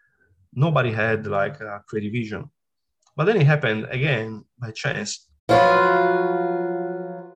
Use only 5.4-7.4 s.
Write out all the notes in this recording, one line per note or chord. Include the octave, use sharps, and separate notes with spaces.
F3 F#3 F4 F#4 B4